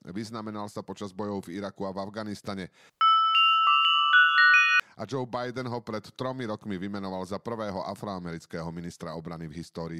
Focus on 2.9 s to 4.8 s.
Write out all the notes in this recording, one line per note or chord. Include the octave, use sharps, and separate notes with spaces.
E6
F7
D6
F#7
F#6
A#6
D#7